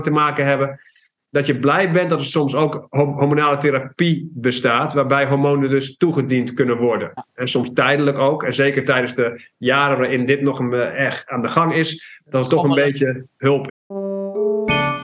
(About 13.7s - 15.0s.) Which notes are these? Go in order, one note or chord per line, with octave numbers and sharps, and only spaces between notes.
G3
A3 G#4
C#3 F3 B3 D4 C#7 D#7 G7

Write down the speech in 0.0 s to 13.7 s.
te maken hebben dat je blij bent dat er soms ook hormonale therapie bestaat, waarbij hormonen dus toegediend kunnen worden. En soms tijdelijk ook, en zeker tijdens de jaren waarin dit nog een, eh, echt aan de gang is, dat het toch een beetje hulp